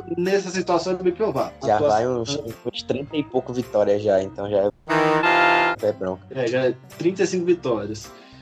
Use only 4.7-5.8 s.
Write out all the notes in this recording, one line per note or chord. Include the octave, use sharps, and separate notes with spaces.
D#3 E3
C3 E3 D#4 F4 F5 A5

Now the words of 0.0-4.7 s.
nessa situação é bem provável. Já vai uns, uns 30 e pouco vitórias já, então já é